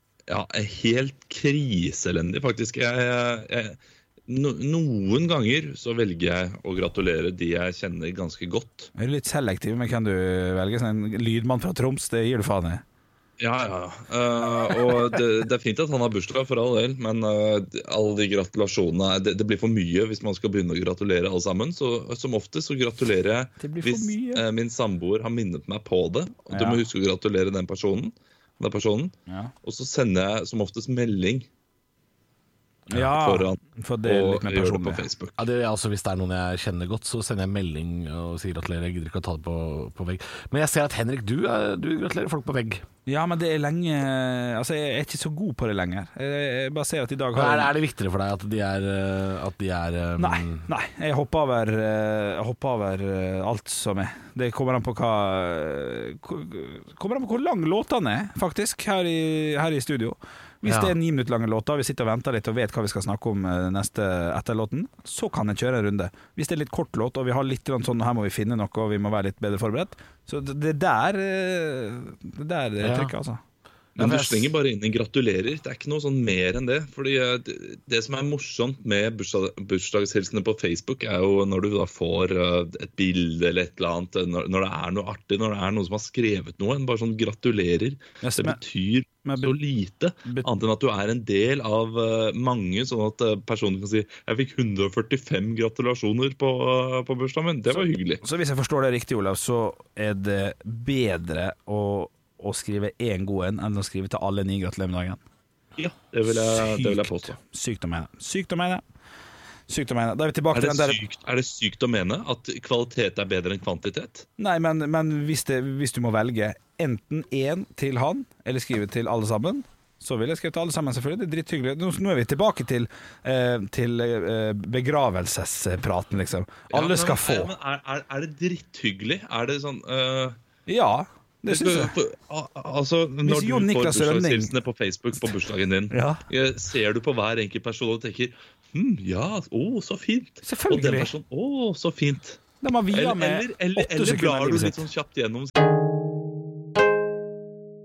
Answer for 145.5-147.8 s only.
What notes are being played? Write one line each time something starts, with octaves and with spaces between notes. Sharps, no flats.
D3 D#3 G#4
G#3 C5